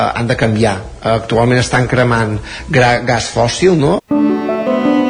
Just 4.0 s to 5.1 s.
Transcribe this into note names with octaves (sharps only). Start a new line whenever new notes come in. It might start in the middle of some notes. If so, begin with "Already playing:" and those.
A3 D4
F#4
E5
B3 C5
D4